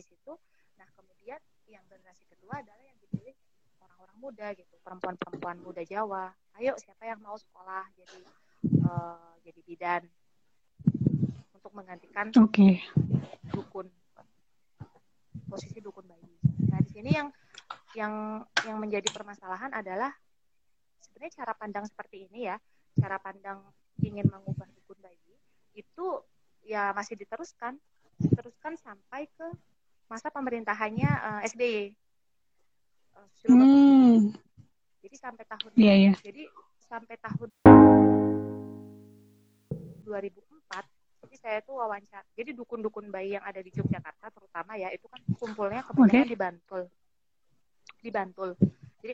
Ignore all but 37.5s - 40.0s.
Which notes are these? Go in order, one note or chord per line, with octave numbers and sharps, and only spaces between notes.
G#2 C4 D#4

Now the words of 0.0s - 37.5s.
situ. Nah, kemudian yang generasi kedua adalah yang dipilih orang-orang muda gitu, perempuan-perempuan muda Jawa. Ayo siapa yang mau sekolah jadi uh, jadi bidan untuk menggantikan okay. dukun posisi dukun bayi. Nah, di sini yang yang yang menjadi permasalahan adalah sebenarnya cara pandang seperti ini ya, cara pandang ingin mengubah dukun bayi itu ya masih diteruskan diteruskan sampai ke masa pemerintahannya uh, eh, SBY. Uh, eh, hmm. Jadi sampai tahun yeah, yeah. jadi sampai tahun